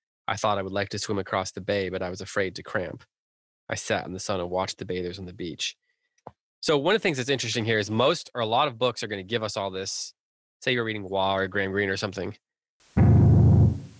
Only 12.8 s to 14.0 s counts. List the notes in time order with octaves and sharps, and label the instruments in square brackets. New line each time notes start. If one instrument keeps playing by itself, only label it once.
[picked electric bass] F2 A2 C#3 F3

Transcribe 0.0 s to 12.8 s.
I thought I would like to swim across the bay, but I was afraid to cramp. I sat in the sun and watched the bathers on the beach. So one of the things that's interesting here is most or a lot of books are going to give us all this. Say you're reading Waugh or Graham Greene or something,